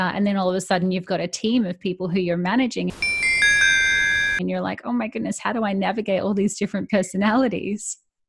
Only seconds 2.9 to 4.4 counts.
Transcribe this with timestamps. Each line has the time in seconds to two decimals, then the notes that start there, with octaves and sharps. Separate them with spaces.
3.02 D7
3.23 C7
3.42 G#6
3.61 G6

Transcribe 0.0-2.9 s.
And then all of a sudden you've got a team of people who you're managing,